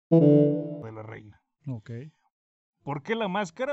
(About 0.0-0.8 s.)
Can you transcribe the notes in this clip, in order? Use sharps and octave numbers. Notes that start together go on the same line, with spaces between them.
E3
D3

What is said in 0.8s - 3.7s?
de la Reina. Ok. ¿Por qué la máscara?